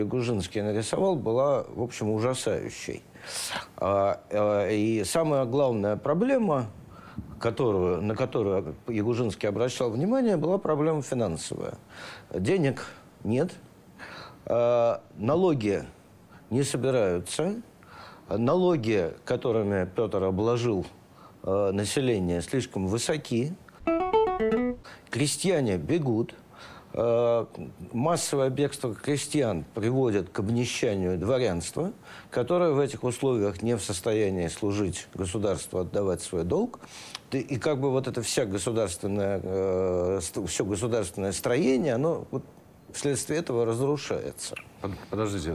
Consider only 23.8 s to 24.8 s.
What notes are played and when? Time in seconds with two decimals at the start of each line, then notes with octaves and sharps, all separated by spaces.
23.87 E4
24.00 F#4
24.13 A4
24.27 F#4
24.40 A3
24.52 A3
24.57 B3